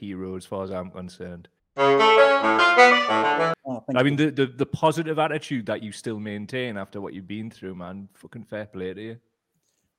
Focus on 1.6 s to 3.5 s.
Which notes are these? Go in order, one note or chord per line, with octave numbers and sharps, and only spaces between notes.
C#3
A3
C#4
A2
F4
B3
D5
A2
D3
E3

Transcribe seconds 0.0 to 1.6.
hero as far as I'm concerned.